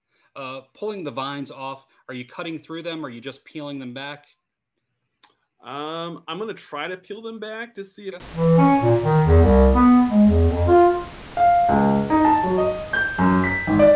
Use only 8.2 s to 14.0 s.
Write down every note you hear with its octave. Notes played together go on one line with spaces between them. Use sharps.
E3
C#4
A#2
D#3
E2
C2
B3
G#3
E2
F2
F4
F5
C#2
D#4
A5
F#3
D#5
G6
F#2
B6
G#1
D5